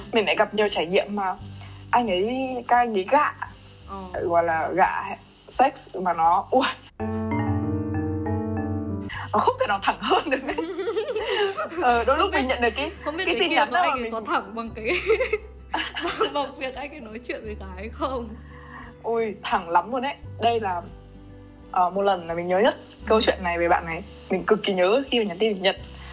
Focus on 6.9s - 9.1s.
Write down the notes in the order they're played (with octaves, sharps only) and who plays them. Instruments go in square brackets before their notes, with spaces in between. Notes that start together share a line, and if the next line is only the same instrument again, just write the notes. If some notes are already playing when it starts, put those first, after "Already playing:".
[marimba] F#2 [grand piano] A3
[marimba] A2 [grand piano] D4
[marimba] G2
F#2
[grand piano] D#3
[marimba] F#2 [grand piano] D#3
[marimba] G2 [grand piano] A3
[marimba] F#2 [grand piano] D4
[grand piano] G3